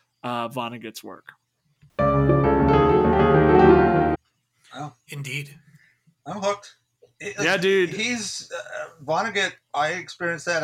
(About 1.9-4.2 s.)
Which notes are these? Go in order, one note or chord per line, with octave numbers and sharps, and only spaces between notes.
C#2 D5
C#3
F3 D5
C#2 A4
D#2
A4
D#3 G#4
F#3 A4
D#2
G4
D#2 G#4
D#3 G4
F#3 A4
F#4
G4
D#2
F4
D#2
D#3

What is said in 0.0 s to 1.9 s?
uh, Vonnegut's work.